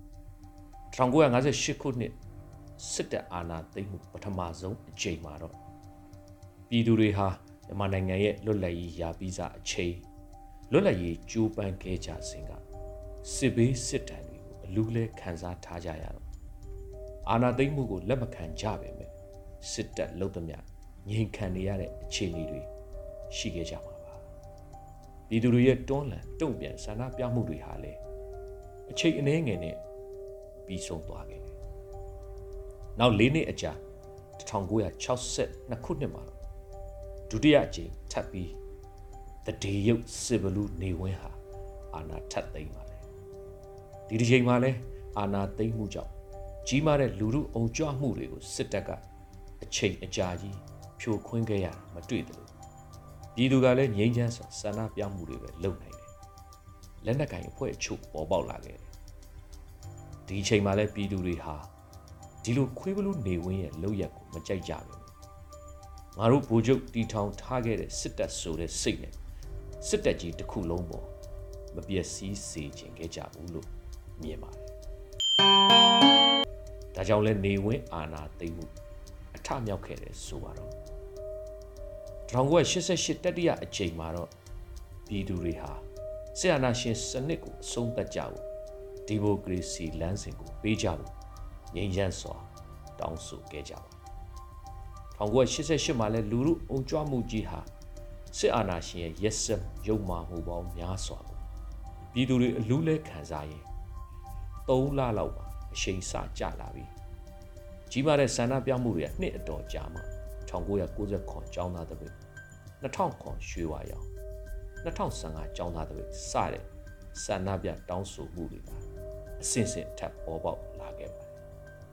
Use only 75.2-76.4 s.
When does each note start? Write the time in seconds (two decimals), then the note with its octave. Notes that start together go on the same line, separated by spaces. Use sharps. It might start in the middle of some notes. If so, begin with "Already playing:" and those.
Already playing: G7
75.39 G3
75.70 A#3 G7
76.01 C#4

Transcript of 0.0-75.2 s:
1958ခုနှစ် စစ်တပ်အာဏာသိမ်းမှုပထမဆုံးအချိန်မှာတော့ပြည်သူတွေဟာမြန်မာနိုင်ငံရဲ့လွတ်လပ်ရေးရာပြီးစားအချိန်လွတ်လပ်ရေးကြိုးပမ်းခဲ့ကြစဉ်ကစစ်ဘေးစစ်တမ်းတွေကိုအလူးလဲခံစားထားကြရတော့အာဏာသိမ်းမှုကိုလက်မခံကြပေမဲ့စစ်တပ်လုံသမျှငြိမ်ခံနေရတဲ့အခြေအနေတွေရှိခဲ့ကြမှာပါပြည်သူတွေရဲ့တွန်းလှန်တုံ့ပြန်ဆန္ဒပြမှုတွေဟာလည်းအချိန်အနည်းငယ်နဲ့ပြီးဆုံးသွားခဲ့တယ်နောက်၄နှစ်အကြာ 1962ခုနှစ်မှာတော့ ဒုတိယအကြိမ်ထပ်ပြီးတဒေရုပ်စစ်ဘလူးနေဝင်းဟာအာနာထပ်သိမ်းပါလေဒီဒီချိန်မှာလဲအာနာသိမ်းမှုကြောင့်ကြီးမားတဲ့လူမှုအုံကြွမှုတွေကိုစစ်တပ်ကအချိန်အကြာကြီးဖြိုခွင်းခဲ့ရတာမတွေ့တယ်လို့ပြည်သူကလည်းငြိမ်းချမ်းစွာဆန္ဒပြမှုတွေပဲလုပ်နိုင်တယ်လက်နက်ကင်အဖွဲ့အချို့ပေါ်ပေါက်လာခဲ့တယ်ဒီအချိန်မှာလဲပြည်သူတွေဟာဒီလိုခွေးဘလူးနေဝင်းရဲ့လောက်ရက်ကိုမကြိုက်ကြဘူးငါတို့ဗိုလ်ချုပ်တီထောင်ထားခဲ့တဲ့စစ်တပ်ဆိုတဲ့စိတ်နဲ့စစ်တပ်ကြီးတစ်ခုလုံးပေါ်မပျက်စီးစေခြင်းခဲ့ကြဘူးလို့မြင်ပါတယ်။